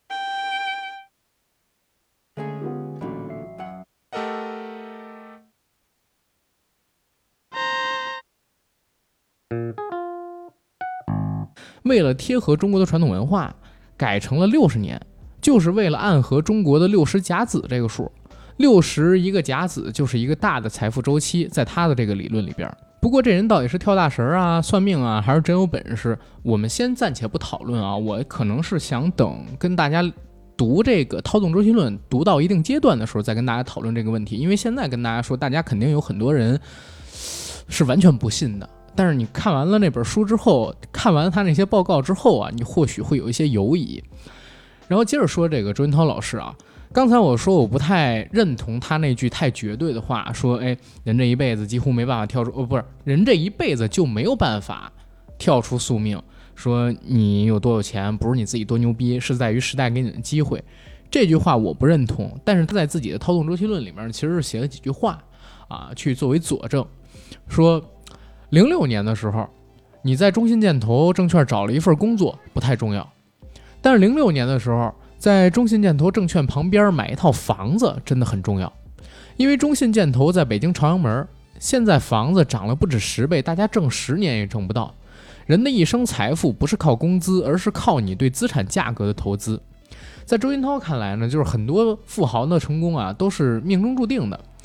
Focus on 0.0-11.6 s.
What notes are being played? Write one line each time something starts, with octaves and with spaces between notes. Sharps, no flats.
G5
D3 G#3 A3 C#4 G#4
B3 F4 G4
A1 A#2 D3 F#3 B5
E5 C7
F#2 F#5
A3 G4 A4 A#4 D#5 F#5
C5 A#5
A#2
G#4
F4
F#5
G#1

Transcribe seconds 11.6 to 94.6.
为了贴合中国的传统文化，改成了六十年，就是为了暗合中国的六十甲子这个数，六十一个甲子就是一个大的财富周期，在他的这个理论里边。不过这人到底是跳大神啊、算命啊，还是真有本事？我们先暂且不讨论啊。我可能是想等跟大家读这个《涛动周期论》读到一定阶段的时候，再跟大家讨论这个问题。因为现在跟大家说，大家肯定有很多人是完全不信的。但是你看完了那本书之后，看完他那些报告之后啊，你或许会有一些犹疑。然后接着说这个周云涛老师啊。刚才我说我不太认同他那句太绝对的话，说，哎，人这一辈子几乎没办法跳出，哦，不是，人这一辈子就没有办法跳出宿命。说你有多有钱，不是你自己多牛逼，是在于时代给你的机会。这句话我不认同，但是他在自己的《操纵周期论》里面其实是写了几句话啊，去作为佐证，说零六年的时候你在中信建投证券找了一份工作不太重要，但是零六年的时候。在中信建投证券旁边买一套房子真的很重要，因为中信建投在北京朝阳门，现在房子涨了不止十倍，大家挣十年也挣不到。人的一生财富不是靠工资，而是靠你对资产价格的投资。在周云涛看来呢，就是很多富豪的成功啊都是命中注定的，